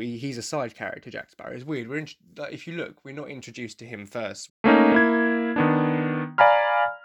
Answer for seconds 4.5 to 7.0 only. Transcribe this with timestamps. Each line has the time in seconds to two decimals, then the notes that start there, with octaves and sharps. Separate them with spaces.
4.64 A3 A#3 C#4 D#4
4.92 A#3 E4 G#6
5.56 D#3 B3 D4
6.38 D5 F5 G#5 A#5 B5 F6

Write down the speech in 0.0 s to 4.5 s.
He, he's a side character. Jack Sparrow. is weird. We're in, like, if you look, we're not introduced to him first.